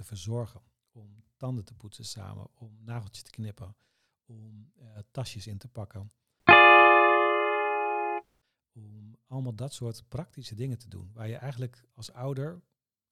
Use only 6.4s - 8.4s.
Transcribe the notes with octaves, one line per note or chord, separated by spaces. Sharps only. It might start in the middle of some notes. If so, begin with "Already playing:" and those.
F4 G#4 D5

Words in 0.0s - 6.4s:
verzorgen. Om tanden te poetsen samen, om nageltjes te knippen, om uh, tasjes in te pakken.